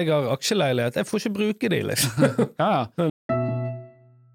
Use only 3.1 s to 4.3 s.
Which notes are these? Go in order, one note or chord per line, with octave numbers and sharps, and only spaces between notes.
B2 E5
B2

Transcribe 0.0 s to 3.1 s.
Jeg har aksjeleilighet. Jeg får ikke bruke de, liksom. Ja, ja.